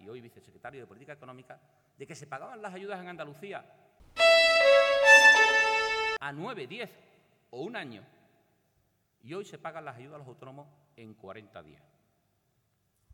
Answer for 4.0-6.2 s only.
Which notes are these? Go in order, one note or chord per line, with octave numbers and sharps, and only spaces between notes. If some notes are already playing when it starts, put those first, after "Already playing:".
E5
C#5
A5
A4